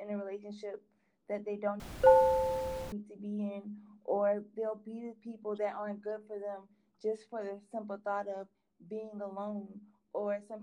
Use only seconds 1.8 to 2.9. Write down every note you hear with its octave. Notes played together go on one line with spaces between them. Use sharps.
C5 A5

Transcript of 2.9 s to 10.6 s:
need to be in, or they'll be with people that aren't good for them just for the simple thought of being alone. Or some